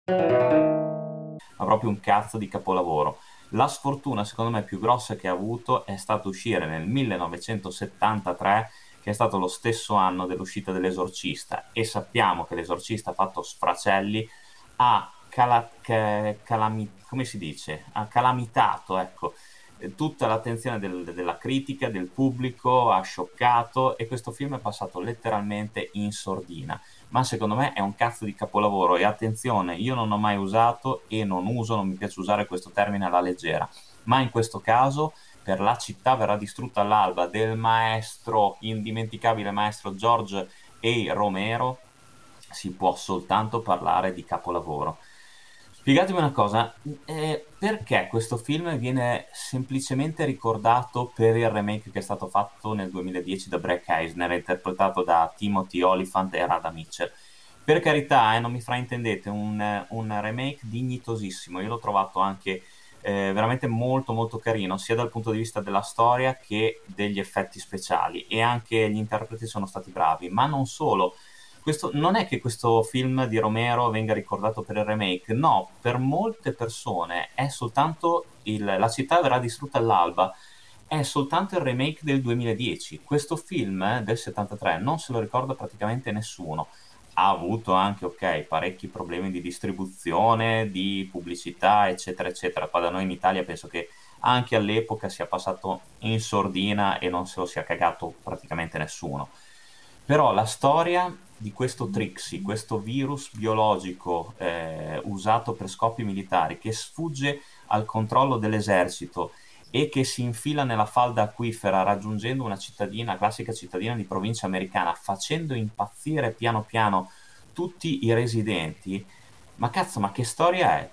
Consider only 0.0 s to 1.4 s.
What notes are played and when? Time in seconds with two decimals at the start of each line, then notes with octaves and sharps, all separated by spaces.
0.08 F#3
0.19 E3
0.29 B2
0.40 A3
0.50 D#3